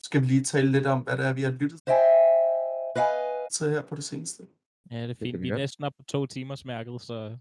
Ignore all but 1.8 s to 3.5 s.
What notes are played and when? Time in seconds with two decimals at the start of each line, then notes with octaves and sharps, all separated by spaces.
1.87 C5 D#5 E5 G5 G#5
2.95 B4 D#5 F5 F#5 G#5